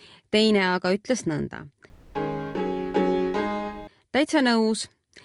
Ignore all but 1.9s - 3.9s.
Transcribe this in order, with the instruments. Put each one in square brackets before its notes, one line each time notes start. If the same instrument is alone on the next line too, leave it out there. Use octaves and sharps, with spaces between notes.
[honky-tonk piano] D#3 G#3 C#4 G#4
F#3 C#4 G#4
F#3 C#4 G#4
G#3 D#4 G#4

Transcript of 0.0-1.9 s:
teine aga ütles nõnda.